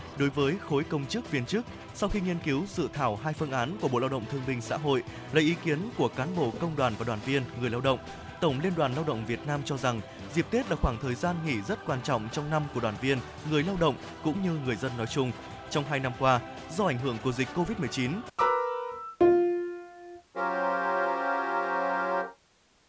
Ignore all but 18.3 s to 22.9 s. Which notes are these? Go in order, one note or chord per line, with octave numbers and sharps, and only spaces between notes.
A#4 B4 A#5 B5 D6 E6
F4
F#3 C#4 F4 G4 A#4 C5